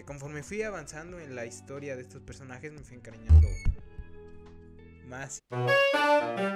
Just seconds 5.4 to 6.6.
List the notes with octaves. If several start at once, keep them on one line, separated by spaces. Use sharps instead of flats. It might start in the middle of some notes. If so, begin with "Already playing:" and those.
B2
C#5
D4
A#2
G3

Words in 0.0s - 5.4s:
conforme fui avanzando en la historia de estos personajes me fui encariñando más